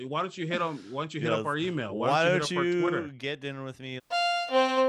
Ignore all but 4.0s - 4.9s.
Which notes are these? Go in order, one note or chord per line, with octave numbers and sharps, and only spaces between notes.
F5
C4 C5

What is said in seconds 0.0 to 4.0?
Why don't you hit on? Why don't you hit Yes. up our email? Why, don't you, hit you, up our Twitter? get dinner with me?